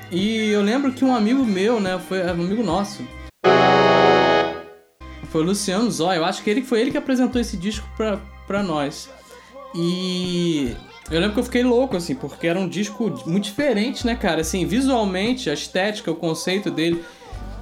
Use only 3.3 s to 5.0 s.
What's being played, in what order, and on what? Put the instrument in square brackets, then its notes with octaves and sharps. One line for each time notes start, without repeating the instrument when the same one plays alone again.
[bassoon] E2 [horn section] C3 F#3 [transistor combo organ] F#4 G#4 D#5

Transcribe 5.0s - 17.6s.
foi o Luciano Zóia. Eu acho que ele foi ele que apresentou esse disco pra, pra nós. E eu lembro que eu fiquei louco, assim, porque era um disco muito diferente, né, cara? Assim, visualmente, a estética, o conceito dele